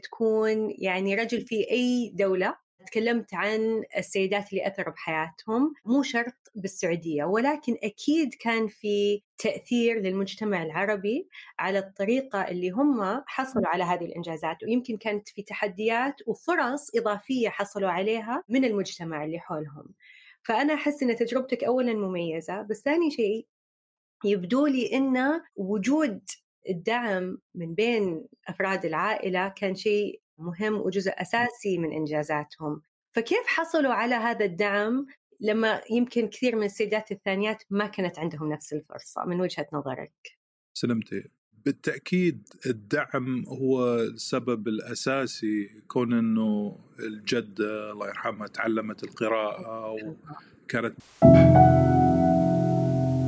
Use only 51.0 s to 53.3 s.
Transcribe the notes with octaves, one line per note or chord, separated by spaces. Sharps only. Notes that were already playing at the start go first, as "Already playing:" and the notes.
F2 C3 D#3 E5
F#5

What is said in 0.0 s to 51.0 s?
تكون يعني رجل في أي دولة. تكلمت عن السيدات اللي أثروا بحياتهم. مو شرط بالسعودية ولكن أكيد كان في تأثير للمجتمع العربي على الطريقة اللي هم حصلوا على هذه الإنجازات. ويمكن كانت في تحديات وفرص إضافية حصلوا عليها من المجتمع اللي حولهم. فأنا أحس أن تجربتك أولا مميزة بس ثاني شيء يبدو لي أن وجود الدعم من بين أفراد العائلة كان شيء مهم وجزء أساسي من إنجازاتهم. فكيف حصلوا على هذا الدعم لما يمكن كثير من السيدات الثانيات ما كانت عندهم نفس الفرصة من وجهة نظرك. سلمتي. بالتأكيد الدعم هو السبب الأساسي كون إنه الجدة الله يرحمها تعلمت القراءة وكانت